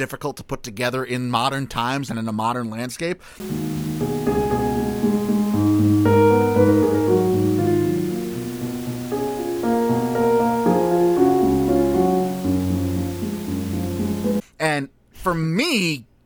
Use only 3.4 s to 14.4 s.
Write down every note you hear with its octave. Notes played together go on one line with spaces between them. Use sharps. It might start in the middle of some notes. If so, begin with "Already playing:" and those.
Already playing: G#3 F#4
D#2
D#2
B2 G#4
C#2 G#4
B2 G#4
G#3
G#3
G#3
G#2
G#2
G#2 A#4
B3
G#2 B4
A#4
G#2 G#4
A#4
F#3 F#4
G#2
D#3 F4
F#3
A#3
B2
B2
B2
C#4 G#4
F4
A#3
B2
A#3 A#4
A#3
F3 G#4
F4
C#3 F#4
C#2
C#4 F4
F#3 F#4
C#3
F#2
F3
F3
G#3
F#2
F3
G#3
G#3 B4